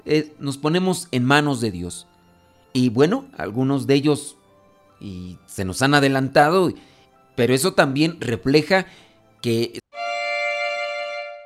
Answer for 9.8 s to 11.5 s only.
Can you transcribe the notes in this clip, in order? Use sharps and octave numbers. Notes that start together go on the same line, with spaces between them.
D5 F5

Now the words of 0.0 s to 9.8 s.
Eh, nos ponemos en manos de Dios. Y bueno, algunos de ellos y se nos han adelantado, pero eso también refleja que